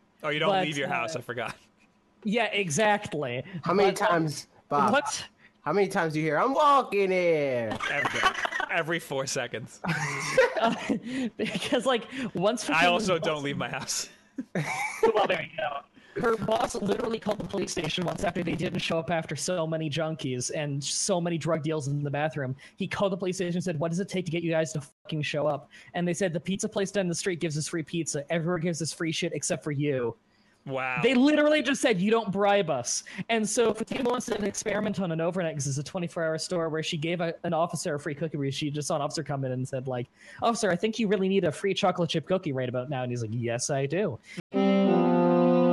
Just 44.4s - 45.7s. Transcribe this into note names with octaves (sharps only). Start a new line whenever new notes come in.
G3 C4
F3 B3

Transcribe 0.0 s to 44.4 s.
Oh, you don't But, leave your house. uh, I forgot. Yeah, exactly. How many But, uh, times, Bob? What? How many times do you hear, "I'm walking here"? Every day. Every four seconds. because like once I also don't leave my house. well, there you go. Her boss literally called the police station once after they didn't show up after so many junkies and so many drug deals in the bathroom. He called the police station and said, "What does it take to get you guys to fucking show up?" And they said, "The pizza place down the street gives us free pizza. Everyone gives us free shit except for you." Wow. They literally just said, "You don't bribe us." And so Fatima wants to an experiment on an overnight because it's a 24-hour store where she gave a, an officer a free cookie. Where she just saw an officer come in and said, "Like, officer, I think you really need a free chocolate chip cookie right about now." And he's like, "Yes, I do."